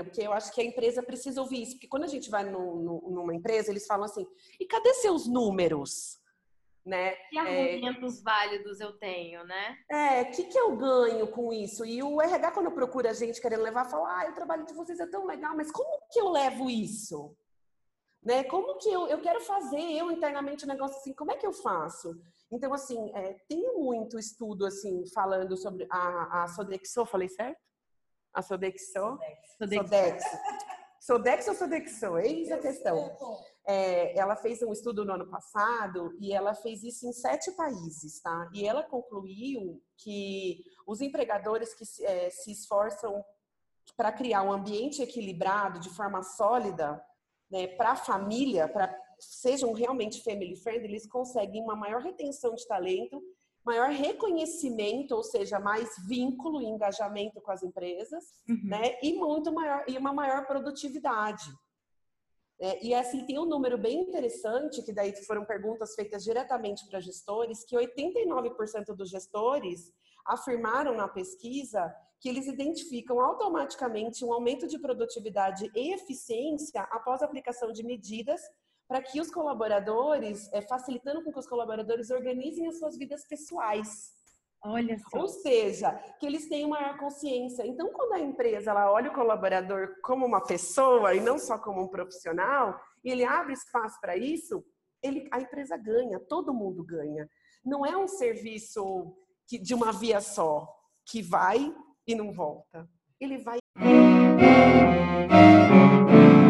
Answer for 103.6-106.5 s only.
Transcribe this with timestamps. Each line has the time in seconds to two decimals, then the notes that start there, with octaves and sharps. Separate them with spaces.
103.80 F#3 B3 D#4
104.39 E2 B2 C4 F#4 F5
104.82 F3
105.31 G#2 F#3 D#4 E5 F5
105.68 C#3 F#3 G3
106.09 A#2 D3 F3 G3 A3 C4